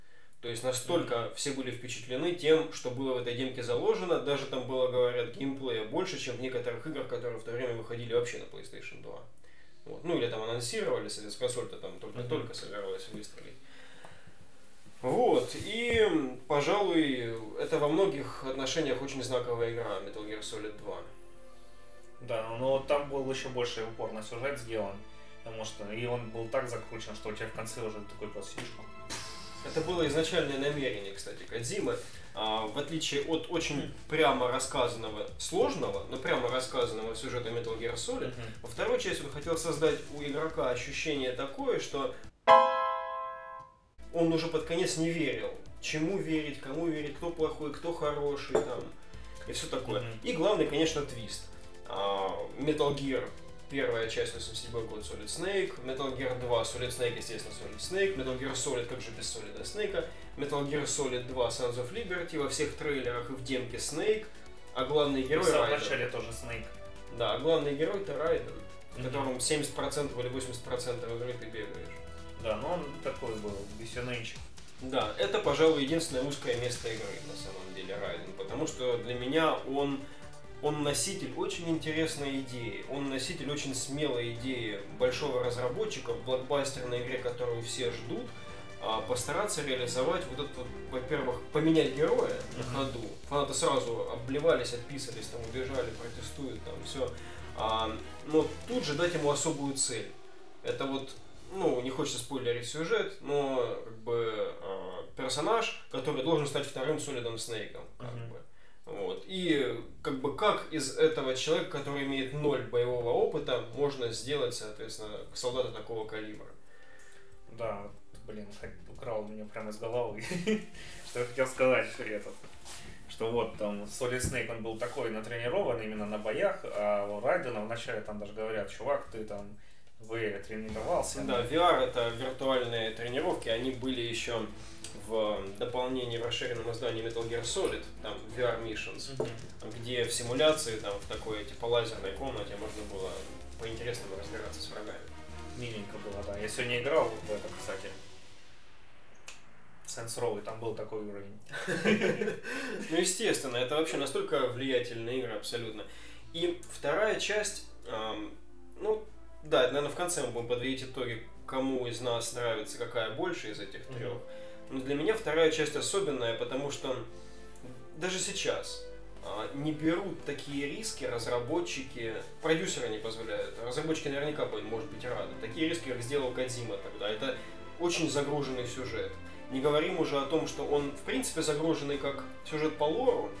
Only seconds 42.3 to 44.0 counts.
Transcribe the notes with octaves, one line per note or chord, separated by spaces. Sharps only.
C5 E5 G#5 B5 C6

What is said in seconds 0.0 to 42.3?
То есть настолько все были впечатлены тем, что было в этой демке заложено, даже там было, говорят, геймплея больше, чем в некоторых играх, которые в то время выходили вообще на PlayStation 2. Вот. Ну или там анонсировали, соответственно, консоль-то там только-только собиралась выстрелить. Вот, и, пожалуй, это во многих отношениях очень знаковая игра Metal Gear Solid 2. Да, но там был еще больше упор на сюжет сделан. Потому что и он был так закручен, что у тебя в конце уже такой просто сидишь. Это было изначальное намерение, кстати, Кадзимы. А, в отличие от очень прямо рассказанного, сложного, но прямо рассказанного сюжета Metal Gear Solid, Мгм. во второй части он хотел создать у игрока ощущение такое, что